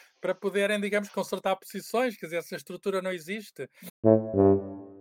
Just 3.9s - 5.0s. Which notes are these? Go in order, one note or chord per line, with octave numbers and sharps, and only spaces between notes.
A2
G2